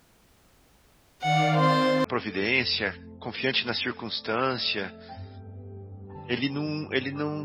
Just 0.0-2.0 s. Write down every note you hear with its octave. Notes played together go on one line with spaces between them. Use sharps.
D#3 D5 F5 F#5
C4 C5 C6 A6